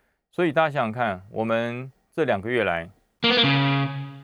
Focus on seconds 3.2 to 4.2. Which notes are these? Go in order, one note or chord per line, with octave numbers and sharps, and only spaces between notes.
A#3
B3
A#3
C#3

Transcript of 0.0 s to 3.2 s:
所以大家想想看，我们这两个月来，